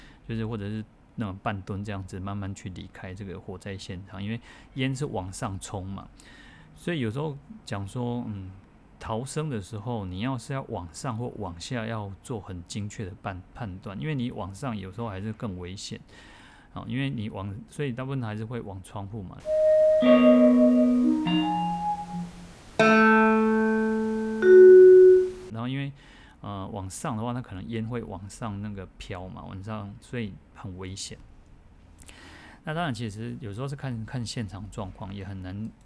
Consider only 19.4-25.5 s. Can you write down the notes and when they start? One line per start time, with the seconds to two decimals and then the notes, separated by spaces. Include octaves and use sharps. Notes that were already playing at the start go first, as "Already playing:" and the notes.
19.46 D#5
20.02 B3 A#4 C#5
21.02 D#4
21.26 F3 A#5
21.42 G#5
22.79 A3
24.42 F#4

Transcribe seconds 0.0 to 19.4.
就是或者是那种半蹲这样子，慢慢去离开这个火灾现场，因为烟是往上冲嘛，所以有时候讲说，嗯。逃生的时候，你要是要往上或往下，要做很精确的判判断，因为你往上有时候还是更危险啊，因为你往，所以大部分还是会往窗户嘛。